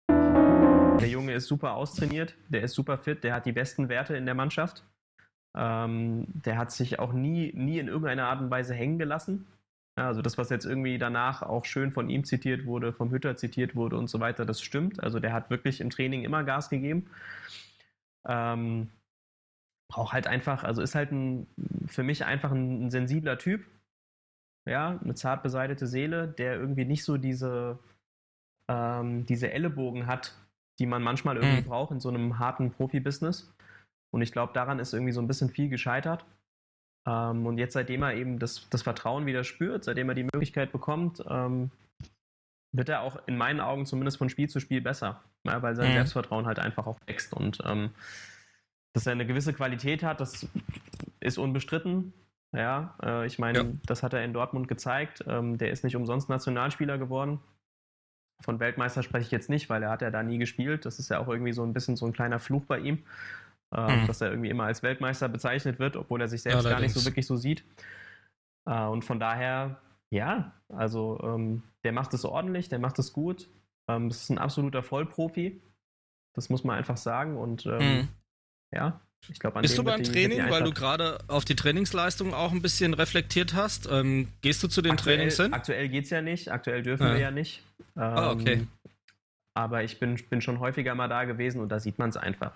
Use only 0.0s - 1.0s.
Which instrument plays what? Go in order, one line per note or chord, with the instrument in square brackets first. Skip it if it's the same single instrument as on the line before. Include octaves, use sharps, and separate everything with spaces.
[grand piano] E2 D4 E4
E2
C#4 D#4
F3
C4 D4
E2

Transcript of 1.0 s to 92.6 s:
der Junge ist super austrainiert, der ist super fit, der hat die besten Werte in der Mannschaft. Ähm, der hat sich auch nie, nie in irgendeiner Art und Weise hängen gelassen. Ja, also das, was jetzt irgendwie danach auch schön von ihm zitiert wurde, vom Hütter zitiert wurde und so weiter, das stimmt. Also der hat wirklich im Training immer Gas gegeben. Ähm, braucht halt einfach, also ist halt ein, für mich einfach ein, ein sensibler Typ. Ja, eine zart beseitete Seele, der irgendwie nicht so diese, ähm, diese Ellenbogen hat, die man manchmal irgendwie mhm. braucht in so einem harten Profibusiness. Und ich glaube, daran ist irgendwie so ein bisschen viel gescheitert. Ähm, und jetzt, seitdem er eben das, das Vertrauen wieder spürt, seitdem er die Möglichkeit bekommt, ähm, wird er auch in meinen Augen zumindest von Spiel zu Spiel besser, ja, weil sein mhm. Selbstvertrauen halt einfach auch wächst. Und ähm, dass er eine gewisse Qualität hat, das ist unbestritten. Ja, äh, ich meine, ja. das hat er in Dortmund gezeigt. Ähm, der ist nicht umsonst Nationalspieler geworden. Von Weltmeister spreche ich jetzt nicht, weil er hat ja da nie gespielt. Das ist ja auch irgendwie so ein bisschen so ein kleiner Fluch bei ihm äh, mhm. dass er irgendwie immer als Weltmeister bezeichnet wird, obwohl er sich selbst ja, gar nicht so wirklich so sieht. Äh, und von daher, ja, also ähm, der macht es ordentlich, der macht es gut. Ähm, das ist ein absoluter Vollprofi. Das muss man einfach sagen. Und ähm, mhm. ja, ich glaube, Bist du beim Training, weil du gerade auf die Trainingsleistung auch ein bisschen reflektiert hast? Ähm, gehst du zu den aktuell, Trainings hin? Aktuell geht es ja nicht. Aktuell dürfen ja. wir ja nicht. ah, okay. Aber ich bin, bin schon häufiger mal da gewesen und da sieht man es einfach.